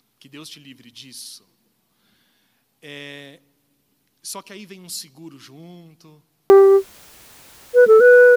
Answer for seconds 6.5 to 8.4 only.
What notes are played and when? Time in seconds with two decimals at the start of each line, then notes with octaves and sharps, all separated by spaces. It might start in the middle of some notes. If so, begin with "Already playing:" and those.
Already playing: G4
7.74 B4
7.87 A4
8.00 B4